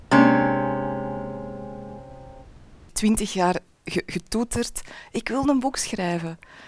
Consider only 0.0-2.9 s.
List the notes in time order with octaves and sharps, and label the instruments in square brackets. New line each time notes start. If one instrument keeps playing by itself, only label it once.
[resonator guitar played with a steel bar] C3 C#4 [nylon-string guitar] G#3 A#3 D4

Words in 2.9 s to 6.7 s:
twintig jaar ge- getoeterd. Ik wil een boek schrijven.